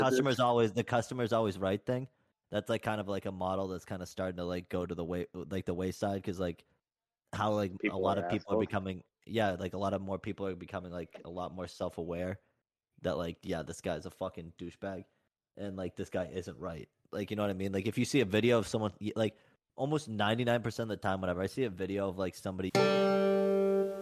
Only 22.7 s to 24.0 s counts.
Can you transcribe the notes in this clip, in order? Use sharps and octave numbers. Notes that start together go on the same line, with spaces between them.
G3 G4 A4